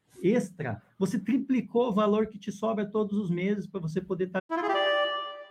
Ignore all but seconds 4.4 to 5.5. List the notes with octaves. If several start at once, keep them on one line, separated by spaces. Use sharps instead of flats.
E4
F4
G#4
G4
D5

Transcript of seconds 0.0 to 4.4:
extra, você triplicou o valor que te sobra todos os meses para você poder estar